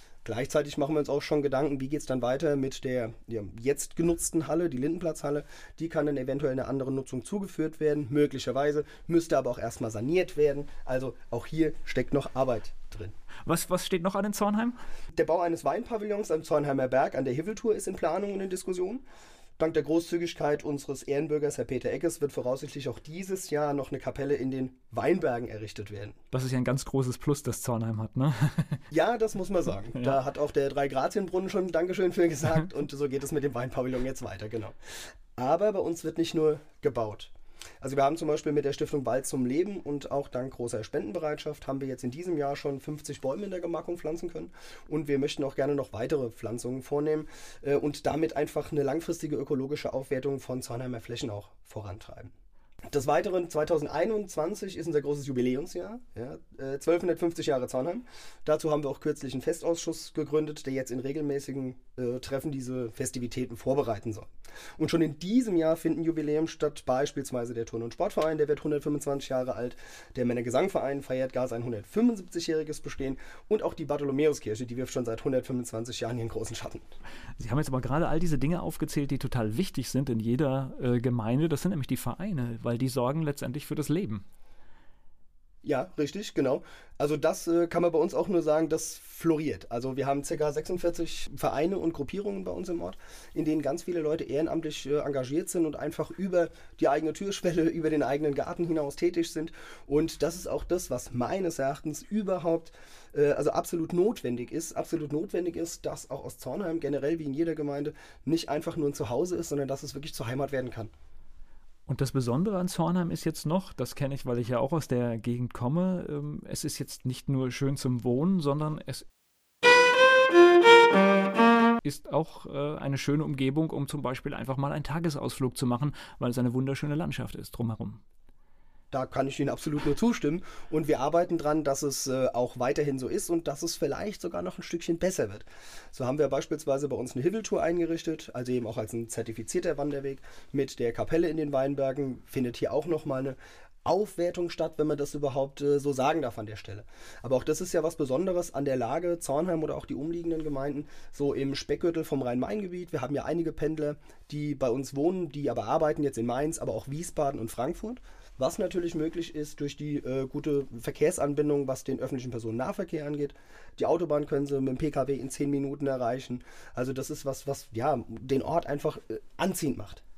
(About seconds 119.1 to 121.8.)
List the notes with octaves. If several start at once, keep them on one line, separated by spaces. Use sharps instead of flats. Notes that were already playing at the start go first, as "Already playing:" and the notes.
B4
C5
F4
A#4
G3
A#3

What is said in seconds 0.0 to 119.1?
Gleichzeitig machen wir uns auch schon Gedanken, wie geht es dann weiter mit der ja, jetzt genutzten Halle, die Lindenplatzhalle. Die kann dann eventuell einer anderen Nutzung zugeführt werden, möglicherweise, müsste aber auch erstmal saniert werden. Also auch hier steckt noch Arbeit drin. Was, was steht noch an in Zornheim? Der Bau eines Weinpavillons am Zornheimer Berg an der Hiveltour ist in Planung und in Diskussion. Dank der Großzügigkeit unseres Ehrenbürgers, Herr Peter Eckes, wird voraussichtlich auch dieses Jahr noch eine Kapelle in den Weinbergen errichtet werden. Das ist ja ein ganz großes Plus, das Zornheim hat, ne? ja, das muss man sagen. Ja. Da hat auch der Drei-Grazienbrunnen schon Dankeschön für gesagt und so geht es mit dem Weinpavillon jetzt weiter, genau. Aber bei uns wird nicht nur gebaut. Also wir haben zum Beispiel mit der Stiftung Wald zum Leben und auch dank großer Spendenbereitschaft haben wir jetzt in diesem Jahr schon 50 Bäume in der Gemarkung pflanzen können und wir möchten auch gerne noch weitere Pflanzungen vornehmen äh, und damit einfach eine langfristige ökologische Aufwertung von Zornheimer Flächen auch vorantreiben. Des Weiteren, 2021 ist unser großes Jubiläumsjahr, ja, äh, 1250 Jahre Zaunheim. Dazu haben wir auch kürzlich einen Festausschuss gegründet, der jetzt in regelmäßigen äh, Treffen diese Festivitäten vorbereiten soll. Und schon in diesem Jahr finden Jubiläum statt, beispielsweise der Turn- und Sportverein, der wird 125 Jahre alt, der Männergesangverein feiert gar sein 175-jähriges Bestehen und auch die Bartholomäuskirche, die wirft schon seit 125 Jahren ihren großen Schatten. Sie haben jetzt aber gerade all diese Dinge aufgezählt, die total wichtig sind in jeder äh, Gemeinde. Das sind nämlich die Vereine, weil die sorgen letztendlich für das Leben. Ja, richtig, genau. Also das äh, kann man bei uns auch nur sagen, das floriert. Also wir haben ca. 46 Vereine und Gruppierungen bei uns im Ort, in denen ganz viele Leute ehrenamtlich äh, engagiert sind und einfach über die eigene Türschwelle, über den eigenen Garten hinaus tätig sind. Und das ist auch das, was meines Erachtens überhaupt äh, also absolut notwendig ist. Absolut notwendig ist, dass auch aus Zornheim generell wie in jeder Gemeinde nicht einfach nur ein Zuhause ist, sondern dass es wirklich zur Heimat werden kann. Und das Besondere an Zornheim ist jetzt noch, das kenne ich, weil ich ja auch aus der Gegend komme, ähm, es ist jetzt nicht nur schön zum Wohnen, sondern es